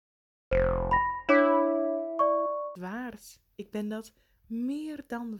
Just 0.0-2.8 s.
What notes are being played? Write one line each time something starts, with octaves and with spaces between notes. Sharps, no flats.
F1 C5
B5 A#6
D4 E4 C#5 D6
D5 C#6